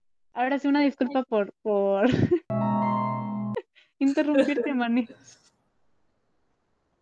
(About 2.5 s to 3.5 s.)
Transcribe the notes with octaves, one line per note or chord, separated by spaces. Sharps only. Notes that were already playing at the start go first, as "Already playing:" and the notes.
Already playing: B2 G#3 C#4 E5
A#5
C6